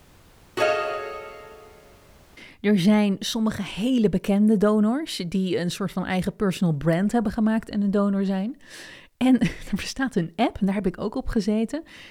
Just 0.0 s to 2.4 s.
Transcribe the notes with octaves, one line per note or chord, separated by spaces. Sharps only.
F#4 G#4 A4 C#5 D#5 F5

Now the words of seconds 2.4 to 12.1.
Er zijn sommige hele bekende donors die een soort van eigen personal brand hebben gemaakt en een donor zijn. En er bestaat een app, en daar heb ik ook op gezeten.